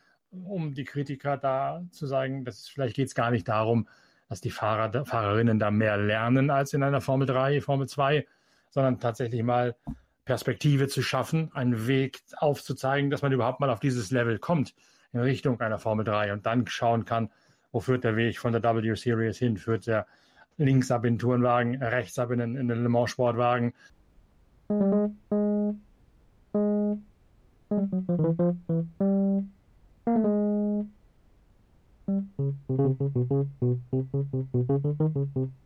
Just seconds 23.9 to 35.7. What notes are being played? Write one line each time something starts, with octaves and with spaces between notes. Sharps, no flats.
G#3
G3
G#3
G#3
G#3
G#3
G3
F#3
F3
D#3
E3
F3
E3
G3
A#3
A3
G#3
G3
C#3
C3
C#3
C3
C#3
B2
C#3
B2
C3
C#3
C3
B2
C#3
D3
D#3
C#3
C3